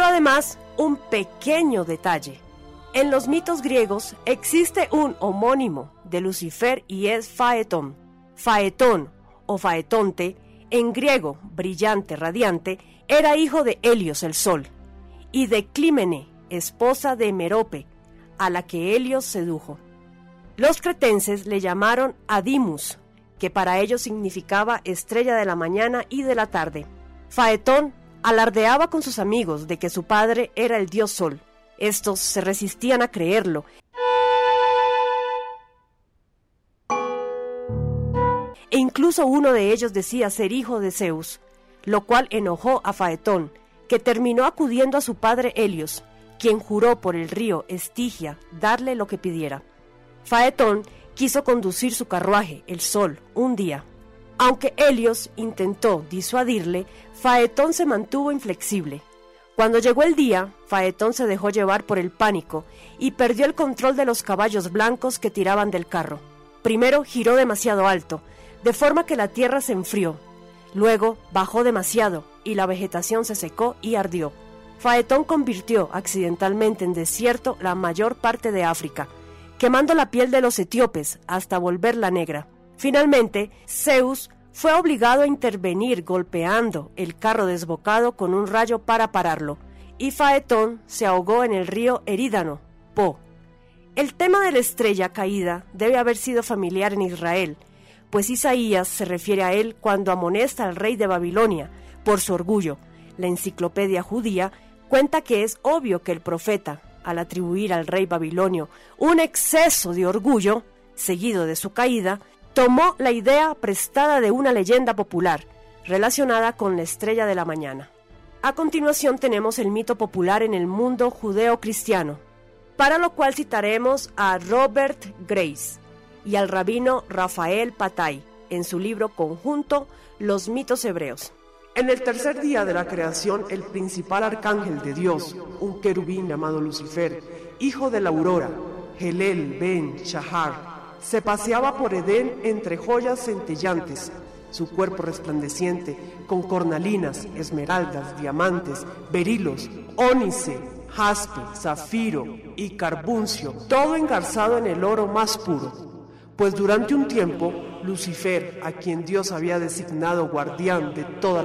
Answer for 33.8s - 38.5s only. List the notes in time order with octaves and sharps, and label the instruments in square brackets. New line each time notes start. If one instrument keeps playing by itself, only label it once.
[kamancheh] B4 A5
[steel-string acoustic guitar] B3 G#4 [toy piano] G#5 C#6
[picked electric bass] D2 A2
[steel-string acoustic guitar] C4 D4 [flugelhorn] B4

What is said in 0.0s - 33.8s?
además, un pequeño detalle. En los mitos griegos existe un homónimo de Lucifer y es Faetón. Faetón o Faetonte, en griego brillante, radiante, era hijo de Helios el sol y de Clímene, esposa de Merope, a la que Helios sedujo. Los cretenses le llamaron Adimus, que para ellos significaba estrella de la mañana y de la tarde. Faetón alardeaba con sus amigos de que su padre era el dios Sol. Estos se resistían a creerlo,